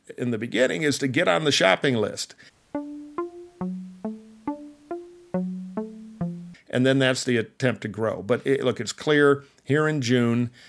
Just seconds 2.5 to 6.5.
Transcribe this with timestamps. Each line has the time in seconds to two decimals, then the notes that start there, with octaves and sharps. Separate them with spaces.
2.75 D4
3.18 F4
3.61 F#3
4.05 A3
4.47 D4
4.91 F4
5.34 F#3
5.77 A3
6.21 F3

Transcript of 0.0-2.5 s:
in the beginning is to get on the shopping list.